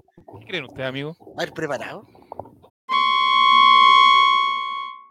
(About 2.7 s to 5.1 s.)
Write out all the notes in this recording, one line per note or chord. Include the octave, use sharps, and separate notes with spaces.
C6 C#6